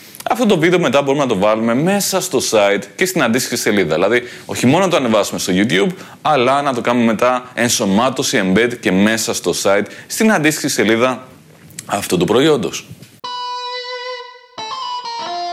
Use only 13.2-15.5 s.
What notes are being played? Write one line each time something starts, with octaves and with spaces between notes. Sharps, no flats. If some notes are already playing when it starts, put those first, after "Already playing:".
B4
A4
C5
B4
A#4
E4
F4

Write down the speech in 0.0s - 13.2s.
Αυτό το βίντεο μετά μπορούμε να το βάλουμε μέσα στο site και στην αντίστοιχη σελίδα. Δηλαδή, όχι μόνο να το ανεβάσουμε στο YouTube, αλλά να το κάνουμε μετά ενσωμάτωση, embed και μέσα στο site, στην αντίστοιχη σελίδα αυτού του προϊόντος.